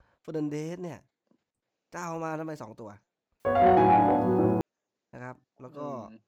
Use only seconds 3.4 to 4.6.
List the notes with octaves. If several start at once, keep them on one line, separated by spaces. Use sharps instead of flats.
B3 C#5
F5
F#3 F#5
A2 G#5
D4
B3
F#3
A2